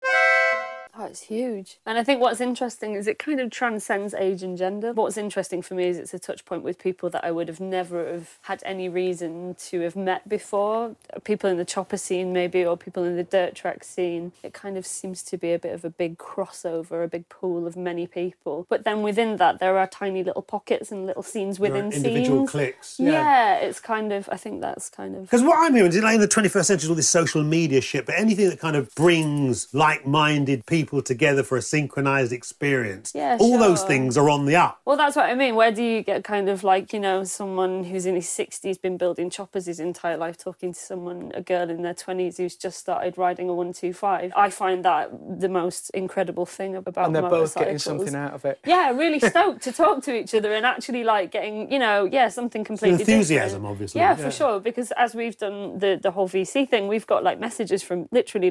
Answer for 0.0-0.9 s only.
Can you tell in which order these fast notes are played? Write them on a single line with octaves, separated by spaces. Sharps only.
C5 F#5 E5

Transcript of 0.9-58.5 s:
Oh, it's huge. And I think what's interesting is it kind of transcends age and gender. What's interesting for me is it's a touch point with people that I would have never have had any reason to have met before. People in the chopper scene maybe or people in the dirt track scene. It kind of seems to be a bit of a big crossover, a big pool of many people. But then within that there are tiny little pockets and little scenes There are within individual scenes. cliques. Yeah. it's kind of I think that's kind of Because what I'm hearing is like in the 21st century, all this social media shit, but anything that kind of brings like-minded people people together for a synchronized experience. Yeah, All those things are on the up. Well, that's what I mean. Where do you get kind of like, you know, someone who's in his 60s been building choppers his entire life talking to someone, a girl in their 20s who's just started riding a 125? I find that the most incredible thing about it. and they're both getting something out of it. Yeah, really stoked to talk to each other and actually like getting, you know, yeah, something completely different. enthusiasm, different. obviously. Yeah, Yeah. for sure. Because as we've done the the whole VC thing, we've got like messages from literally